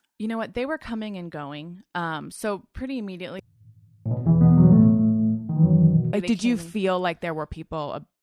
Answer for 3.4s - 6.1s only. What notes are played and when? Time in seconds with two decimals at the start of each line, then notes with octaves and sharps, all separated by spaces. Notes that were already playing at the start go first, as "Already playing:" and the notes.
4.06 A2
4.11 B2
4.26 E2 E3
4.41 B2 B3
4.57 F#3
4.64 G3
4.72 A2 A3
5.49 D#3
5.56 E3
5.63 F#2 F#3
5.94 B2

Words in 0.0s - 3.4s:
You know what? They were coming and going. Um, so pretty immediately.